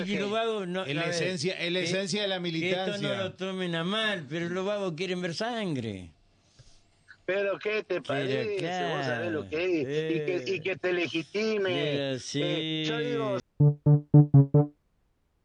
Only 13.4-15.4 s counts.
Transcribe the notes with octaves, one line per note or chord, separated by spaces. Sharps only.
D3
D3
D3
C#3
D3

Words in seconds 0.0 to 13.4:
No que los vagos no... Es la esencia- es la esencia de la que Esto no militancia. lo tomen a mal, pero los vagos quieren ver sangre. Pero ¿qué te parece? claro, Vos sabés lo que es. Y, eh. que, y que te legitime. Mira, sí. Eh, yo digo,